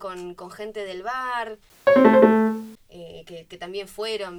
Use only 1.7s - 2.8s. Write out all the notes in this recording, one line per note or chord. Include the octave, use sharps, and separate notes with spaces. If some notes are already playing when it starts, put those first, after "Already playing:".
C#5
C4
A3
C5
A3